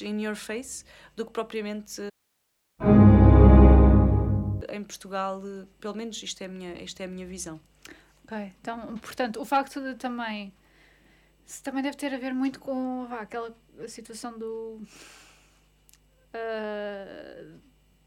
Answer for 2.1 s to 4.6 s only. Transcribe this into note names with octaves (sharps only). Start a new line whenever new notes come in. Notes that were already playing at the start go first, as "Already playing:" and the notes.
G1 C2 G#2 G#3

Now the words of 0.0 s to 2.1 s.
in your face do que propriamente